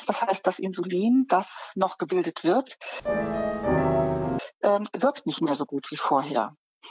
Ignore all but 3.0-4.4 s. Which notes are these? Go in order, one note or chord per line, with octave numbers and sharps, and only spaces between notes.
G#2 E3 A3 D5
E5
D#5
E2 C3 D#3 F#3 D5
E5
E5
C3 F3 A#3